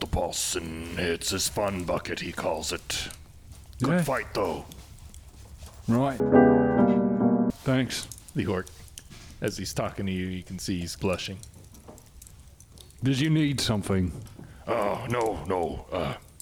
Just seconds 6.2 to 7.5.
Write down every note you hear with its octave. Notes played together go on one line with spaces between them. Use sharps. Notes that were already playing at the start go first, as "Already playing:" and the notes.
Already playing: E2 C#3 G#3 B3
E2 C#3 G#3 B3 G4
B2 G3 A#3
B2 G3 A#3